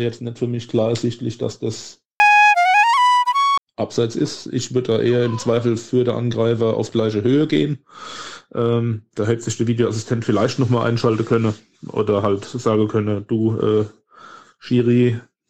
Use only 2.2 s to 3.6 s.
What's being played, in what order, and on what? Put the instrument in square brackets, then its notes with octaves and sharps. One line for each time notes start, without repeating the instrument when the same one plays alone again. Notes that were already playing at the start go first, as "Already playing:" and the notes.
Already playing: [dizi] G#5
F5
F#5
G#5
A#5
C#6
B5
B5
C#6